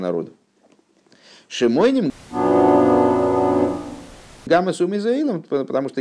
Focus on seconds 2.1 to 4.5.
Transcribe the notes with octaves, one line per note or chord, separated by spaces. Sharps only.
F#2 A#2 F3 F#3 B3 D4